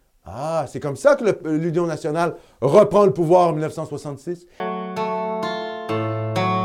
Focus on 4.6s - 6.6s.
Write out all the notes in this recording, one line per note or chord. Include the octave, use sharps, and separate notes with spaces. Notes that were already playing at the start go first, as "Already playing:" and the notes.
Already playing: F#3 A3
A3
F4
A2
F#3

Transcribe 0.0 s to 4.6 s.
Ah, c'est comme ça que l'Union nationale reprend le pouvoir en 1966.